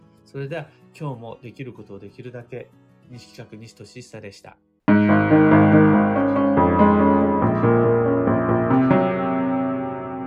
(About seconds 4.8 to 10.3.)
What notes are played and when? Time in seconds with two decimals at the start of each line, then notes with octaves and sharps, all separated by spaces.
4.88 G#2
5.09 G#1
5.31 D#3
5.51 G#1
5.72 D#3
5.93 G#1
6.15 C#4
6.36 C#4
6.57 F2
6.79 G#3
7.00 C#4
7.21 G#3
7.42 A#1
7.63 A#2
7.84 A#2
8.05 C#4
8.27 A#1
8.49 A#1
8.70 C3
8.91 F#3